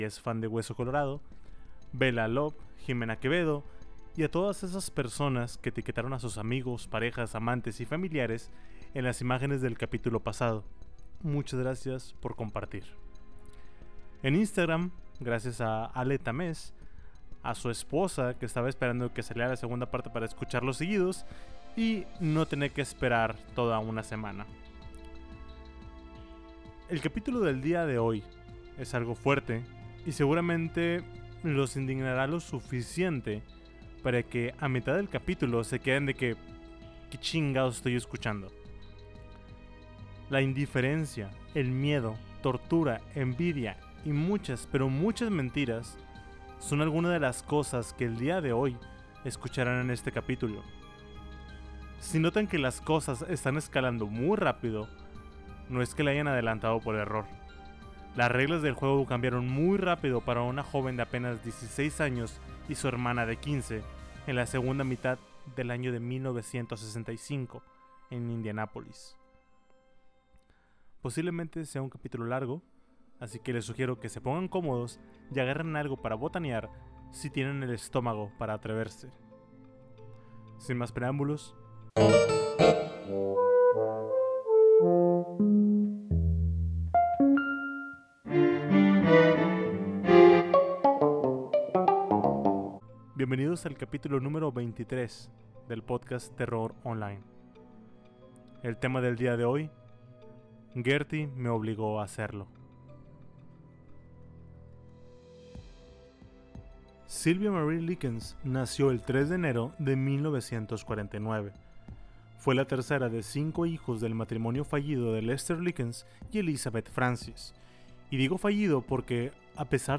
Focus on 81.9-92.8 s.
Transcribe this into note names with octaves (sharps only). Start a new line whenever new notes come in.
A2 G#3
A#4 D5
A4
D#3 F3 A3 F4
G2
B4
A2
C5
A4
F3
G#3
E2
F5
C#4
F6
D3 F4
G3 D4
E3 D#4 B4
E3 F#3 A4
G2
F3 F4 G4 G#4
C#5
C#4
D3
C3
D5
F#3
G4
G#2
C#2
G2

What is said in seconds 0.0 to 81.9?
ya es fan de Hueso Colorado, Bella Lop, Jimena Quevedo, y a todas esas personas que etiquetaron a sus amigos, parejas, amantes y familiares en las imágenes del capítulo pasado. Muchas gracias por compartir. En Instagram, gracias a Ale Tamés, a su esposa que estaba esperando que saliera la segunda parte para escucharlos seguidos y no tener que esperar toda una semana. El capítulo del día de hoy es algo fuerte y seguramente los indignará lo suficiente para que a mitad del capítulo se queden de que qué chingados estoy escuchando. La indiferencia, el miedo, tortura, envidia y muchas, pero muchas mentiras son algunas de las cosas que el día de hoy escucharán en este capítulo. Si notan que las cosas están escalando muy rápido, no es que le hayan adelantado por error. Las reglas del juego cambiaron muy rápido para una joven de apenas 16 años y su hermana de 15 en la segunda mitad del año de 1965 en Indianápolis. Posiblemente sea un capítulo largo, así que les sugiero que se pongan cómodos y agarren algo para botanear si tienen el estómago para atreverse. Sin más preámbulos,